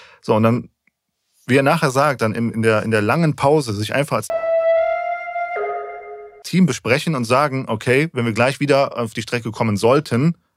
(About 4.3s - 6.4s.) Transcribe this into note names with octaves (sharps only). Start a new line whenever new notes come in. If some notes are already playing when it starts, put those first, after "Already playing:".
Already playing: E5
F5
F5
F5
G#4